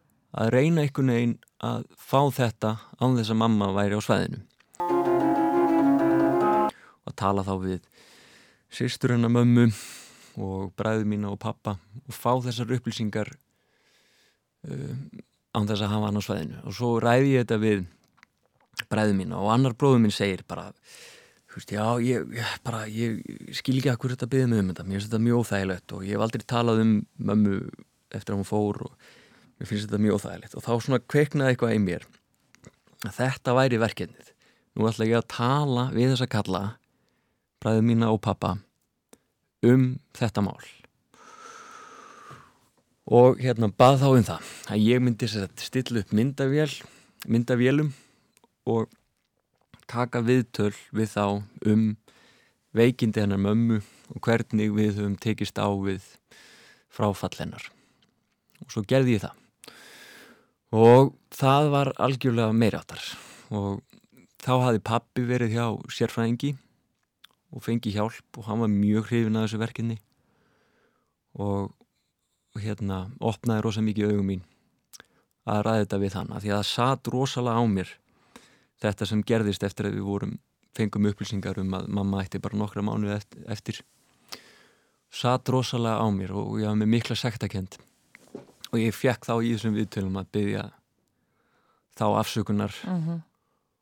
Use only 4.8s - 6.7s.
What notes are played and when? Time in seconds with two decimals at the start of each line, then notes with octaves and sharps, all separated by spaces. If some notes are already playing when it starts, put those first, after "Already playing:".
Already playing: F3
4.88 C#3 F4
5.04 C3 F4
5.20 C#3 E4
5.35 C#3 E4
5.51 F4
5.57 E3
5.68 E4
5.78 C#3 C#4
5.99 C3 E4
6.11 C3
6.20 C#3
6.31 F4
6.40 G#3 C4
6.53 G#3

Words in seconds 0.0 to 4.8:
að reyna einhvern veginn að fá þetta án þess að mamma væri á sveðinu